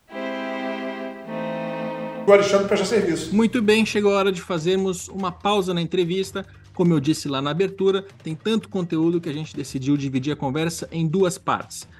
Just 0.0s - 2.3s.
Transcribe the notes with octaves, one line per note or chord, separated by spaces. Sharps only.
G#3 C4 E4 G4 C5
E3 A3 C4 D#4